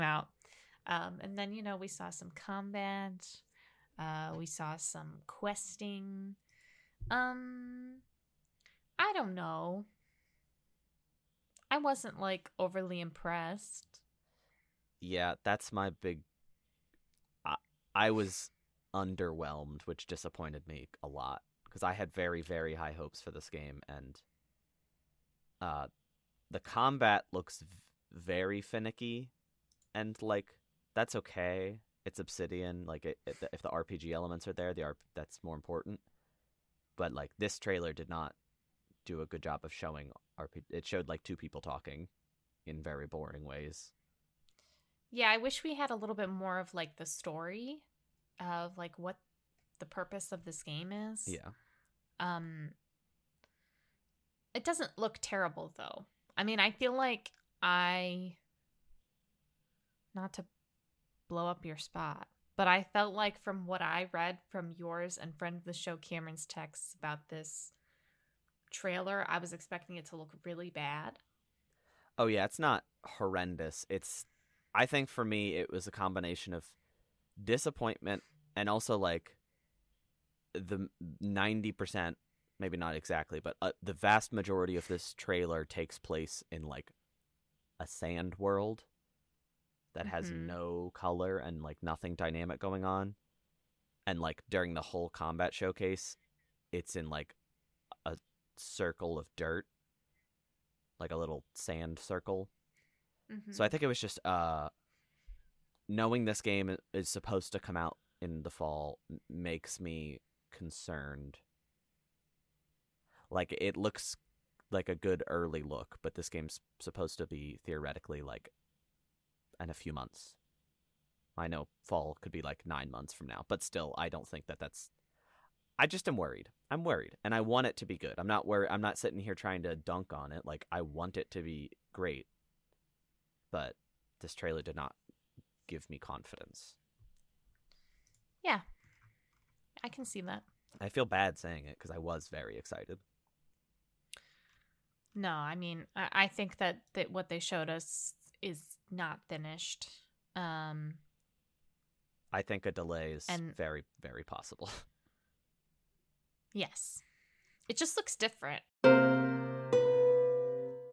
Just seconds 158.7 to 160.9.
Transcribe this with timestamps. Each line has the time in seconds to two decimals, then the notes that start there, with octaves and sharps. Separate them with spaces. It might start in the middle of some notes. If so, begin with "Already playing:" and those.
158.84 C3 A#3 A#4 C5
159.73 B4